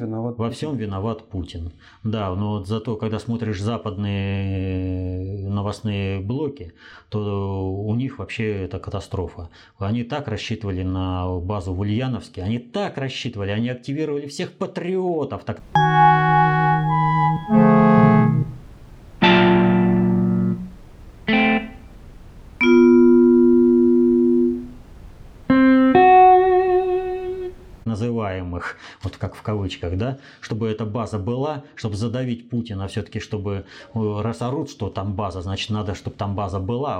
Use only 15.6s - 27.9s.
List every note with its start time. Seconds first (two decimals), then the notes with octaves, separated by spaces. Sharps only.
15.75 D#3 F#4 G#5
16.91 B5
17.50 D3 F3 A3 G#4
17.97 B2 D#3
19.22 A#2 F#3 F4 D5 E5 A5
21.28 A3 C4
22.61 B3 F4
25.50 C4
25.95 F#4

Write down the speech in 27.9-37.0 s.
называемых, вот как в кавычках, да, чтобы эта база была, чтобы задавить Путина, все-таки, чтобы э, раз орут, что там база, значит, надо, чтобы там база была.